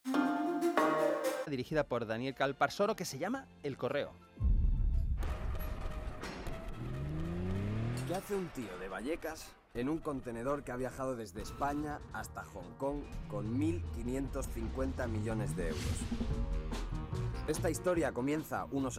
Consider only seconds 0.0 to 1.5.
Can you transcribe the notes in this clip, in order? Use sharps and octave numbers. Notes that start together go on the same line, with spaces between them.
C4
F3 D4
D4
D#4
F4
F4
D#3 A#4
D5
C5
C5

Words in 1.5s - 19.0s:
dirigida por Daniel Calparsoro que se llama El Correo. ¿Qué hace un tío de Vallecas en un contenedor que ha viajado desde España hasta Hong Kong con 1.550 millones de euros? Esta historia comienza unos